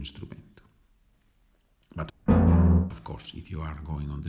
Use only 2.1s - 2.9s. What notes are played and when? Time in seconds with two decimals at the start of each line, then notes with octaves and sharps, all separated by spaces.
2.28 A1 F2 A3 B3
2.47 E2 F#3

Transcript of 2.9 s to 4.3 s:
of course, if you are going on the